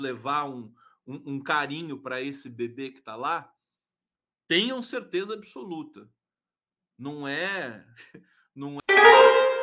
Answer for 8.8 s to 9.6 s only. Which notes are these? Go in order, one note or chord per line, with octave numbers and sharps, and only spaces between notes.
G4
G#4
A#4
C5